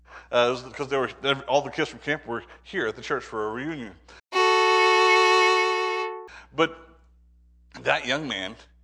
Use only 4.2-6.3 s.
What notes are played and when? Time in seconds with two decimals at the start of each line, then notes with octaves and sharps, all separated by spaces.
4.34 F#4 A4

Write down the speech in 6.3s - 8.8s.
But that young man